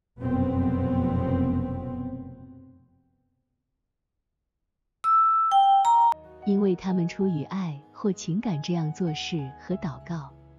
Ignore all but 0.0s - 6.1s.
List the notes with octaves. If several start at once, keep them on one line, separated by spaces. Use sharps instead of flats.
F1 F#2 B2 B3 C4
E6
G5
A#5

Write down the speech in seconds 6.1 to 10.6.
因为他们出于爱或情感这样做事和祷告，